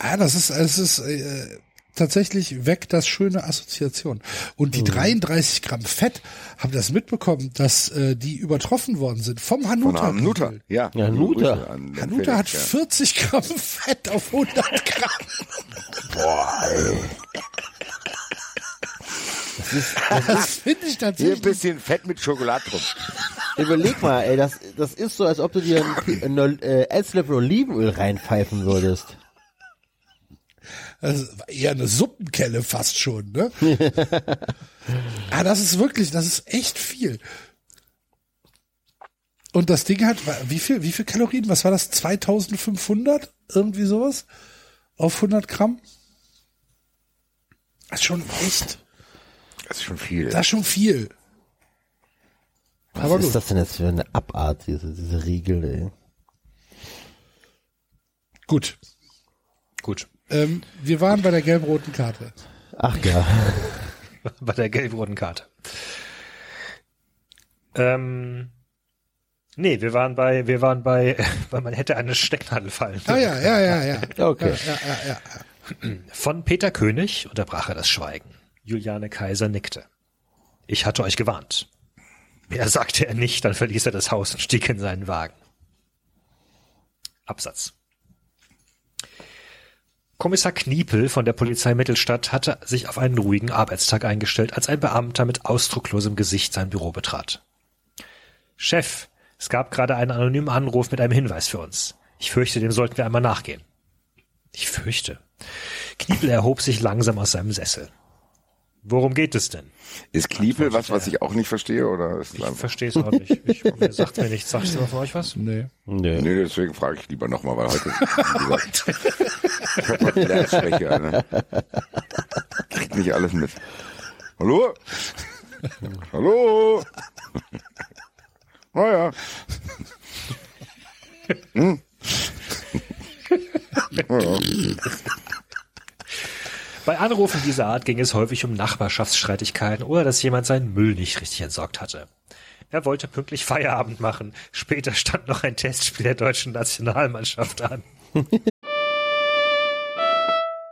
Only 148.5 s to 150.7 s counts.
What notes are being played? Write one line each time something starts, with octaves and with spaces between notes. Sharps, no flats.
D5
E5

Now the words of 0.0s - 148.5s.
Ja, das ist, es ist äh, tatsächlich weg das schöne Assoziation. Und die 33 Gramm Fett, haben das mitbekommen, dass äh, die übertroffen worden sind vom Von Hanuta. Hanuta. Ja, Ja, Hanuta. Hanuta hat Felix, ja. 40 Gramm Fett auf 100 Gramm. Das finde ich Hier ein tatsächlich. bisschen Fett mit Schokolade drauf. Überleg mal, ey, das, das ist so, als ob du dir ein, ein äh, Esslöffel Olivenöl reinpfeifen würdest. Das ist eher eine Suppenkelle fast schon, ne? ah, das ist wirklich, das ist echt viel. Und das Ding hat, wie viel, wie viel Kalorien? Was war das? 2500? Irgendwie sowas? Auf 100 Gramm? Das ist schon echt, Das ist schon viel. das ist schon viel. Was Aber ist gut. das denn jetzt für eine Abart, diese, diese Riegel, ey? Gut. Gut. Ähm, wir waren bei der gelb-roten Karte. Ach ja. Bei der gelb-roten Karte. Ähm, nee, wir waren bei, wir waren bei, weil man hätte eine Stecknadel fallen. Ah ja, ja, ja, ja. Okay. Ja, ja, ja, ja. Von Peter König unterbrach er das Schweigen. Juliane Kaiser nickte. Ich hatte euch gewarnt. Mehr sagte er nicht, dann verließ er das Haus und stieg in seinen Wagen. Absatz. Kommissar Kniepel von der Polizei Mittelstadt hatte sich auf einen ruhigen Arbeitstag eingestellt, als ein Beamter mit ausdrucklosem Gesicht sein Büro betrat. Chef, es gab gerade einen anonymen Anruf mit einem Hinweis für uns. Ich fürchte, dem sollten wir einmal nachgehen. Ich fürchte. Kniepel erhob sich langsam aus seinem Sessel. Worum geht es denn? Ist Kniepel was, was ich auch nicht verstehe, oder ist Ich verstehe es auch nicht. Ich, mir sagt mir nichts. Sagt ihr von euch was? Nee. Nee. Nee, deswegen frage ich lieber nochmal, weil heute, ich hab heute Lernschwäche, ne? Kriegt nicht alles mit. Hallo? Hallo? Naja. Hm? Ja. Bei Anrufen dieser Art ging es häufig um Nachbarschaftsstreitigkeiten oder dass jemand seinen Müll nicht richtig entsorgt hatte. Er wollte pünktlich Feierabend machen. Später stand noch ein Testspiel der deutschen Nationalmannschaft an,